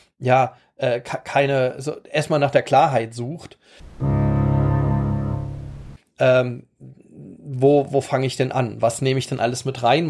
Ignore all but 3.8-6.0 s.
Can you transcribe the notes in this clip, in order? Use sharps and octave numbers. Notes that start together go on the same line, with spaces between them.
C#2 G#2